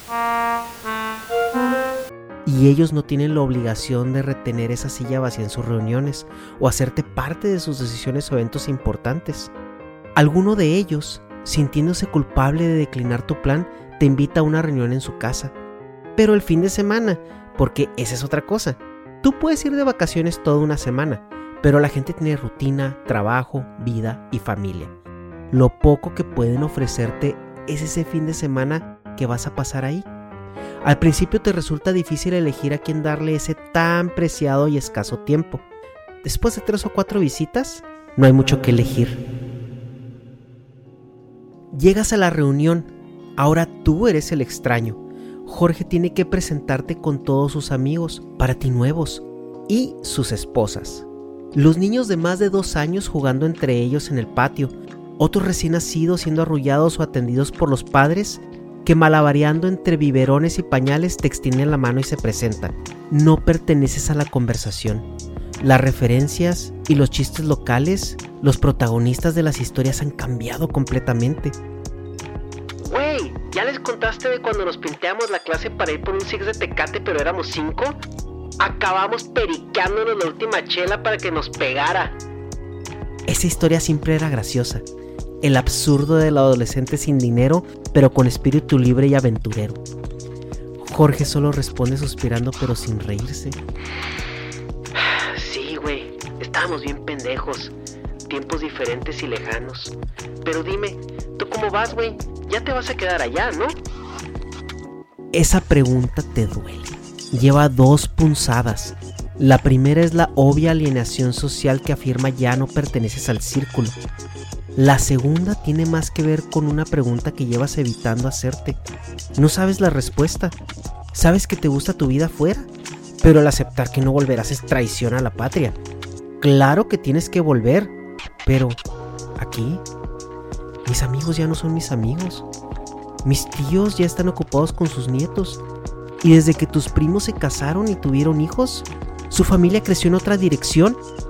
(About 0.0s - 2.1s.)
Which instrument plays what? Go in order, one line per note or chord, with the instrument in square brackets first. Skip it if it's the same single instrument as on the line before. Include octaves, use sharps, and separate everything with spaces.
[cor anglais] A#3
A3
[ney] A#4 [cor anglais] F5
[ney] B3 [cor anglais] C4
[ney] C5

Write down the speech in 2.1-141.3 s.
Y ellos no tienen la obligación de retener esa silla vacía en sus reuniones o hacerte parte de sus decisiones o eventos importantes. Alguno de ellos, sintiéndose culpable de declinar tu plan, te invita a una reunión en su casa. Pero el fin de semana, porque esa es otra cosa. Tú puedes ir de vacaciones toda una semana, pero la gente tiene rutina, trabajo, vida y familia lo poco que pueden ofrecerte es ese fin de semana que vas a pasar ahí. Al principio te resulta difícil elegir a quién darle ese tan preciado y escaso tiempo. Después de tres o cuatro visitas, no hay mucho que elegir. Llegas a la reunión, ahora tú eres el extraño. Jorge tiene que presentarte con todos sus amigos, para ti nuevos, y sus esposas. Los niños de más de dos años jugando entre ellos en el patio, otros recién nacidos siendo arrullados o atendidos por los padres que malabareando entre biberones y pañales te extienden la mano y se presentan. No perteneces a la conversación. Las referencias y los chistes locales, los protagonistas de las historias han cambiado completamente. Güey, ¿ya les contaste de cuando nos pinteamos la clase para ir por un six de tecate pero éramos cinco? Acabamos periqueándonos la última chela para que nos pegara. Esa historia siempre era graciosa. El absurdo del adolescente sin dinero, pero con espíritu libre y aventurero. Jorge solo responde suspirando pero sin reírse. Sí, güey, estábamos bien pendejos. Tiempos diferentes y lejanos. Pero dime, ¿tú cómo vas, güey? Ya te vas a quedar allá, ¿no? Esa pregunta te duele. Lleva dos punzadas. La primera es la obvia alienación social que afirma ya no perteneces al círculo. La segunda tiene más que ver con una pregunta que llevas evitando hacerte. No sabes la respuesta. Sabes que te gusta tu vida afuera, pero al aceptar que no volverás es traición a la patria. Claro que tienes que volver, pero aquí mis amigos ya no son mis amigos. Mis tíos ya están ocupados con sus nietos. Y desde que tus primos se casaron y tuvieron hijos, su familia creció en otra dirección.